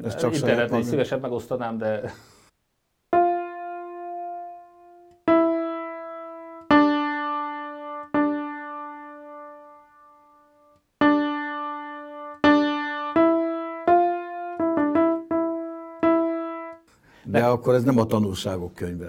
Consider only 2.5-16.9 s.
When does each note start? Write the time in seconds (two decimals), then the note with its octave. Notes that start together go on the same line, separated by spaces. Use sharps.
3.13 F4
5.28 E4
6.71 D4
8.14 D4
11.01 D4
12.44 D4
13.16 E4
13.87 F4
14.60 E4
14.77 D4
14.95 E4
15.31 E4
16.03 E4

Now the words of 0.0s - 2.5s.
Ez csak interneten is szívesen megosztanám, de